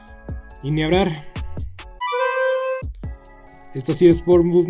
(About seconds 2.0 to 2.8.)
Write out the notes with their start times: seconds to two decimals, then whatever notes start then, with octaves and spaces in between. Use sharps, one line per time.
2.01 B5
2.07 D6
2.13 B4
2.19 C5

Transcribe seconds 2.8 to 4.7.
esto ha sido Sport,